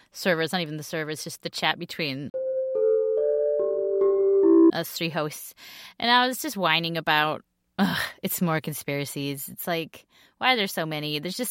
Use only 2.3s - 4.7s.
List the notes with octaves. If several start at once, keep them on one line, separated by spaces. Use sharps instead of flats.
C5
A4
D5
G4
G4
E4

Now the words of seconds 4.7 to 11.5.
us three hosts. And I was just whining about ugh, it's more conspiracies. It's like why are there so many? There's just